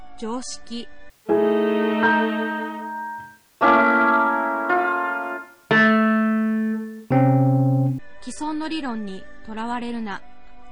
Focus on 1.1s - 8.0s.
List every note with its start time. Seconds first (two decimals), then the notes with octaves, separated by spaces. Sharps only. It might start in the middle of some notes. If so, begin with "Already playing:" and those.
1.29 A3 D#4 E4 G#4 G#5
2.03 A#5 G6
3.61 A3 A#3 C#4 E4
4.69 F4
5.71 A3
7.11 C3 C4 C#4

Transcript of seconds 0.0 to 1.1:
常識、